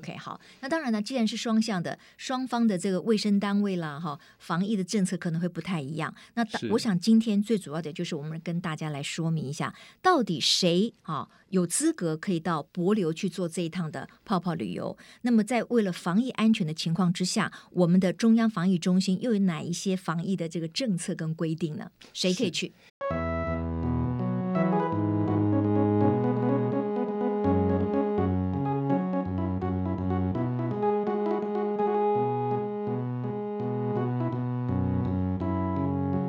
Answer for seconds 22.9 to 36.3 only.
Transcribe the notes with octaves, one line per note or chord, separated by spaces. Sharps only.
C#5
E2 E5
E2
B2
F#3
E3 E5
G#4
B4
G#2
G#2 F#4
C#4
G#3
C#4
B2 C#4
B3
G#3
B3
C#4
G#3 C#4
B3
G#3
B3
F#2 C#4
C#4
G#3
C#4
F#2 F#4
C#3
G#4
F#3 C#4
C#4
F#2
E4
F#2 F#4
E4
F#2
F#4
B2 E4
E4
G#3
G#4
G#3 F#4
E4
F#4
G#3
F#4
G#3 G#4
F#4
G#4
B2
G#3
B2
G#3
B2
B2 F#4
E4
B2
F#2
F#2
F#2 E4
C#3
F#3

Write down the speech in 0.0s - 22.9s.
OK，好，那当然呢，既然是双向的，双方的这个卫生单位啦，哈，防疫的政策可能会不太一样。那我想今天最主要的就是我们跟大家来说明一下，到底谁啊有资格可以到博流去做这一趟的泡泡旅游？那么在为了防疫安全的情况之下，我们的中央防疫中心又有哪一些防疫的这个政策跟规定呢？谁可以去？